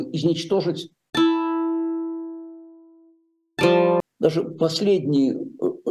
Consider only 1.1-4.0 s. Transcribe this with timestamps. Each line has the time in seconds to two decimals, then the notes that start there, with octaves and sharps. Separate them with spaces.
1.15 E4 A5
3.59 F3 G3 A5